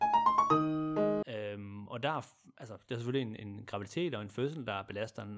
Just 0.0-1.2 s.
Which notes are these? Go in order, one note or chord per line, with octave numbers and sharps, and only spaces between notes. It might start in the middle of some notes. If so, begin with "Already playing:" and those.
G#5
A#5
C6
C#6
D#3 D#6
G#3